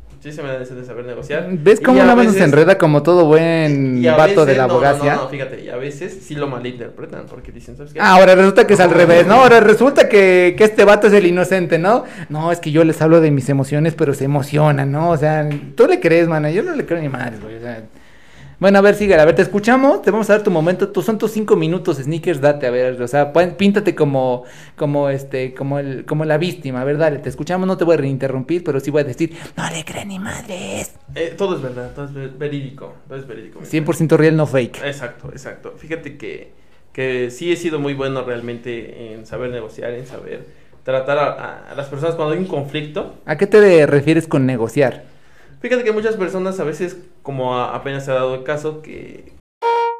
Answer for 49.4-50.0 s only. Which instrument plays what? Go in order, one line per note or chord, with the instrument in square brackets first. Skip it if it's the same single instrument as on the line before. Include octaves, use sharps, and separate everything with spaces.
[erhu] A#4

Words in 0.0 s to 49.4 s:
Sí se me da eso de saber negociar. ¿Ves cómo nada más se enreda como todo buen vato de veces- la no, no, abogacía? No, no, fíjate, y a veces sí lo malinterpretan porque dicen, ¿sabes qué? Ah, ahora resulta que es al revés, ¿no? Ahora resulta que, que este vato es el inocente, ¿no? No, es que yo les hablo de mis emociones, pero se emocionan, ¿no? O sea, tú le crees, mano, yo no le creo ni madres, güey, o sea... Bueno, a ver, sigue, a ver, te escuchamos, te vamos a dar tu momento, tú, son tus cinco minutos, sneakers, date, a ver, o sea, píntate como, como este, como el, como la víctima, a ver, dale, te escuchamos, no te voy a reinterrumpir, pero sí voy a decir, no le creen ni madres. Eh, todo es verdad, todo es ver- verídico, todo es verídico. mi 100% real, no fake. Exacto, exacto. Fíjate que, que sí he sido muy bueno realmente en saber negociar, en saber tratar a, a- a las personas cuando hay un conflicto. ¿A qué te refieres con negociar? Fíjate que muchas personas a veces, como a- apenas se ha dado el caso, que,